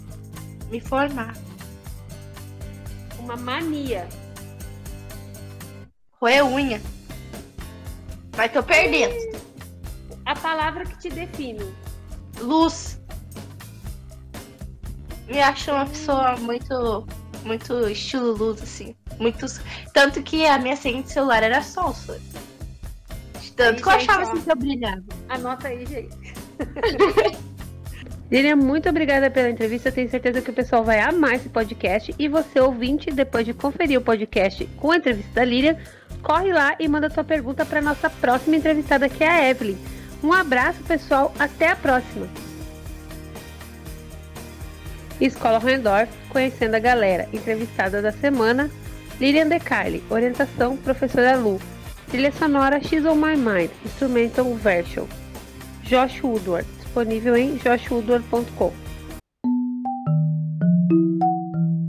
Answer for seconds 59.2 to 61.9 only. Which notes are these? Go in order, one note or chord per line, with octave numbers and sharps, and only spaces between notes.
B3
G5
D#3
F3
E4
F#5
E3